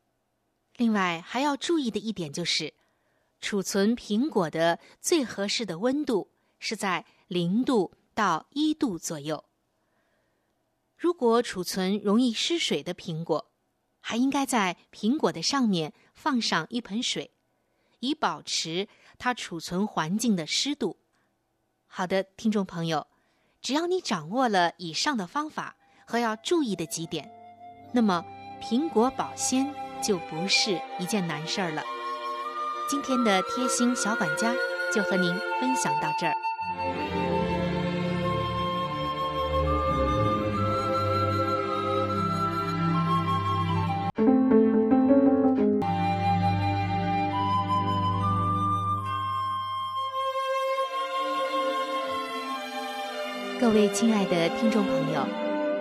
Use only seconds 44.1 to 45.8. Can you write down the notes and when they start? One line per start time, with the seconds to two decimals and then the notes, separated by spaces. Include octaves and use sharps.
44.18 A3
44.27 C4
44.51 A3
44.74 A3
44.91 C4
45.09 C#4
45.26 C4
45.43 C4
45.58 G#3